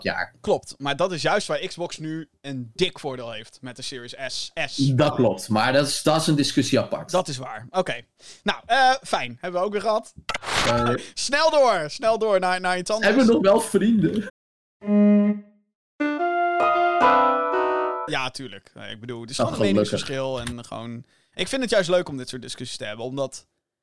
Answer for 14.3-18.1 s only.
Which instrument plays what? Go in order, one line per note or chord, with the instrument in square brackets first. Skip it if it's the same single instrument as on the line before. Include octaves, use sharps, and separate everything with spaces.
[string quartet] G#3
[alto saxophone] D4
[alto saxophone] F4 [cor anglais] F5
[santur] D#5 D#6
[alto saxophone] F4
[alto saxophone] C4 [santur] D4 B4 E5
[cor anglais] D#4 [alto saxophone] F#4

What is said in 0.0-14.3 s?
jaar. Klopt, maar dat is juist waar Xbox nu een dik voordeel heeft met de Series S. S. Dat klopt, maar dat is, dat is een discussie apart. Dat is waar. Oké. Nou, eh, fijn. Hebben we ook weer gehad. Eh, Snel door. Snel door naar, naar iets anders. hebben we nog wel vrienden?